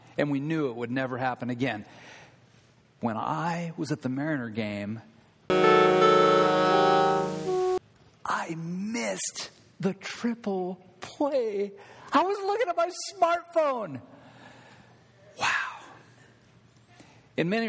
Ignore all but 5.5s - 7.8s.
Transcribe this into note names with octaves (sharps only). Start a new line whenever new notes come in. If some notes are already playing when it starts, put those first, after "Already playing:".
Already playing: G#2 D#3 F#3
A4
A4
G4
F#4